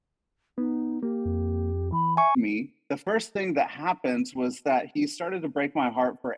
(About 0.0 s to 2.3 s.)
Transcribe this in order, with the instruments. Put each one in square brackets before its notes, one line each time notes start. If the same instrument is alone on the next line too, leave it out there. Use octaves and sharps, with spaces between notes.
[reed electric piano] B3 [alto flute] D#4
[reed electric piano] A#3 [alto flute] G4
[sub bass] F2
[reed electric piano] E3 [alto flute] B5
[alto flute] E5 [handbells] G#5 C#6